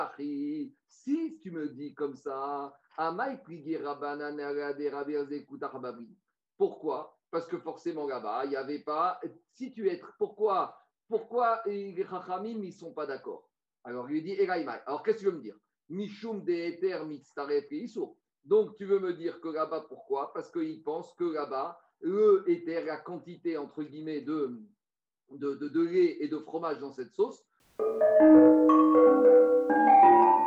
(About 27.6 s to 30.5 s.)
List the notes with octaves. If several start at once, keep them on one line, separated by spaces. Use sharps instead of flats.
A4
D#5
D#4
B4
C#6
B4
C#4
B4
D4
G5
F4
A5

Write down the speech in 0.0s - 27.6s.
si tu me dis comme ça, pourquoi? Parce que forcément là-bas, il n'y avait pas. Si tu es. Pourquoi Pourquoi les Chachamim ne sont pas d'accord? Alors, il lui dit Alors, qu'est-ce que tu veux me dire? Mishum donc, tu veux me dire que là-bas, pourquoi? Parce qu'ils pensent que là-bas, le éther, la quantité, entre guillemets, de, de, lait et de fromage dans cette sauce,